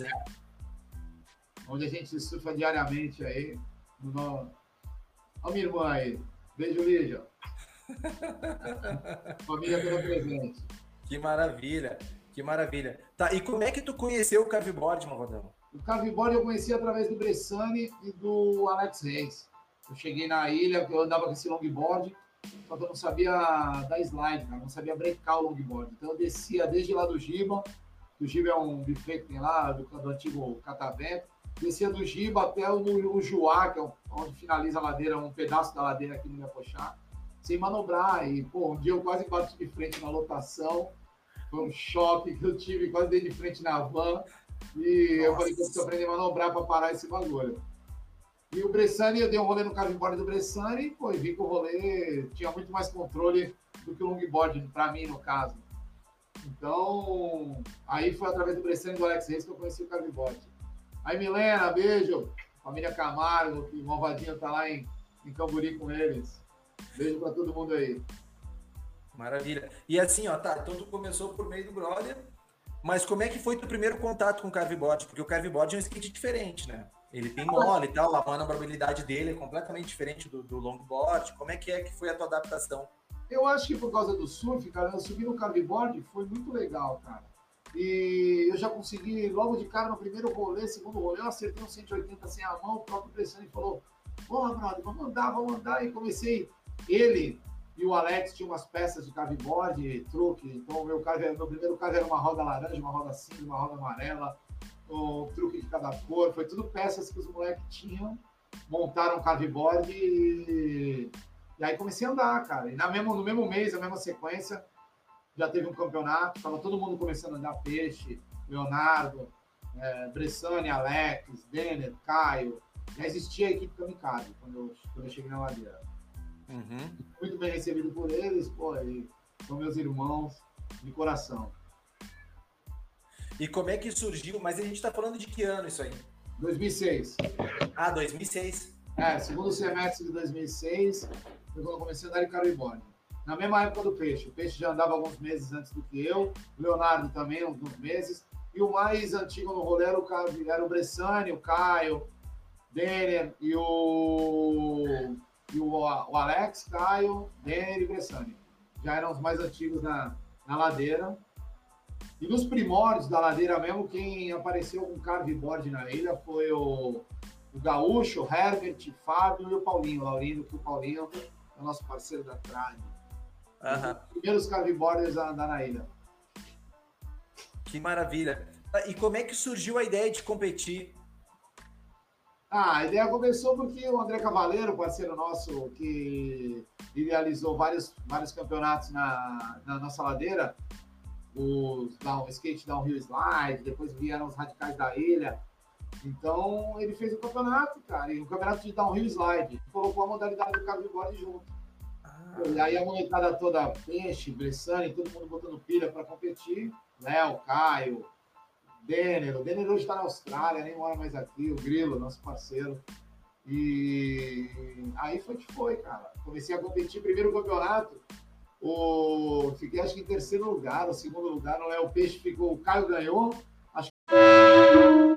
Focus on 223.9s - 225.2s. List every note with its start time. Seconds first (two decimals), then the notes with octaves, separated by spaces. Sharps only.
224.12 E4 C#5
224.71 D#4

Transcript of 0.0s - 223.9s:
é. Onde a gente surfa diariamente aí. No... Olha minha irmã aí. Beijo, Lígia. Família toda presente. Que maravilha, que maravilha. Tá, e como é que tu conheceu o Carveboard, Malvadão? O Carveboard eu conheci através do Bressani e do Alex Reis. Eu cheguei na ilha, eu andava com esse longboard, só que eu não sabia dar slide, não sabia brecar o longboard. Então eu descia desde lá do Giba, o Giba é um buffet que tem lá, do, do antigo Catavento, descia do Giba até o, o Juá, que é onde finaliza a ladeira, um pedaço da ladeira aqui no Iapochá, sem manobrar. E, pô, um dia eu quase bati de frente na lotação, Foi um choque que eu tive, quase dei de frente na van. E Nossa. eu falei que eu preciso aprender a manobrar para parar esse bagulho. E o Bressani, eu dei um rolê no carveboard do Bressani, pô, e vi que o rolê tinha muito mais controle do que o longboard, para mim, no caso. Então, aí foi através do Bressani e do Alex Reis que eu conheci o carveboard. Aí, Milena, beijo. Família Camargo, que Malvadinho tá lá em, em Camburi com eles. Beijo para todo mundo aí. Maravilha. E assim, ó, tá, então tu começou por meio do brother, mas como é que foi teu primeiro contato com o carveboard? Porque o carveboard é um skate diferente, né? Ele tem mole e tal, a manobrabilidade dele é completamente diferente do, do longboard. Como é que é que foi a tua adaptação? Eu acho que por causa do surf, cara, eu subi no carveboard foi muito legal, cara. E eu já consegui, logo de cara, no primeiro rolê, segundo rolê, eu acertei um 180 sem a mão, o próprio e falou, porra, brother, vamos andar, vamos andar. E comecei, ele e o Alex tinham umas peças de carveboard, truque. Então, meu, carve, meu primeiro carro era uma roda laranja, uma roda cinza, uma roda amarela o truque de cada cor, foi tudo peças que os moleques tinham, montaram um e, e aí comecei a andar, cara. E na mesmo, no mesmo mês, na mesma sequência, já teve um campeonato, tava todo mundo começando a andar peixe, Leonardo, é, Alex, Denner, Caio. Já existia a equipe Kamikaze quando eu, quando eu cheguei na ladeira. Uhum. Muito bem recebido por eles, pô, e são meus irmãos de coração. E como é que surgiu? Mas a gente está falando de que ano isso aí? 2006. Ah, 2006. É, segundo semestre de 2006, foi quando eu comecei a andar em caribone. Na mesma época do Peixe. O Peixe já andava alguns meses antes do que eu, o Leonardo também, alguns meses. E o mais antigo no rolê era o, era o Bressani, o Caio, Denner e o, e o, o Alex, Caio, Denner e Bressani. Já eram os mais antigos na, na ladeira. E nos primórdios da ladeira mesmo, quem apareceu com carveboard na ilha foi o, o Gaúcho, o Herbert, o Fábio e o Paulinho, o Laurindo, que o Paulinho é o nosso parceiro da Trade. Uhum. Os primeiros carveboarders a andar na ilha. Que maravilha. E como é que surgiu a ideia de competir? Ah, a ideia começou porque o André Cavaleiro, parceiro nosso, que idealizou vários, vários campeonatos na, na nossa ladeira, os down, skate downhill slide, depois vieram os radicais da ilha. Então ele fez o campeonato, cara, e o campeonato de downhill slide. Colocou a modalidade do carveboard junto. Ah. E aí a molecada toda, Peixe, Bressani, todo mundo botando pilha para competir. Léo, Caio, Denner. O Denner hoje está na Austrália, nem mora mais aqui. O Grilo, nosso parceiro. E aí foi que foi, cara. Comecei a competir. Primeiro campeonato, o, fiquei acho que em terceiro lugar, o segundo lugar, não é? O Peixe ficou, o Caio ganhou, acho